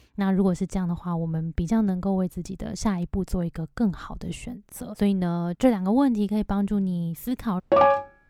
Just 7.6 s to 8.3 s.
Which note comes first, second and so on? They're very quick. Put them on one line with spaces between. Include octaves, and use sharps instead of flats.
C#5 D6 G#5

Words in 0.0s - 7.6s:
那如果是这样的话，我们比较能够为自己的下一步做一个更好的选择。所以呢，这两个问题可以帮助你思考。